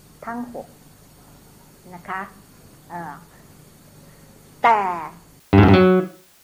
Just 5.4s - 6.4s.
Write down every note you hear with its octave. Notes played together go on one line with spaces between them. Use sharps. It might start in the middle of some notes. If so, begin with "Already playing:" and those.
G2
G#2
F#2
G2
F#3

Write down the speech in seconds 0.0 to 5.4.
ทั้งหกนะคะแต่